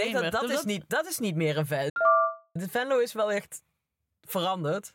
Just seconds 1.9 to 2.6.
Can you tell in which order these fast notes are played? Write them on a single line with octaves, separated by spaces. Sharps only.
F6 E5 D6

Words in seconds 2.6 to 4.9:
De Venlo is wel echt veranderd.